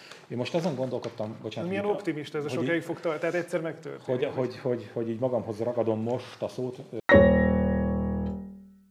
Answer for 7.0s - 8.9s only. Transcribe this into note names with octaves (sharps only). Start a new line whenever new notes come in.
D#1 C#5 A#6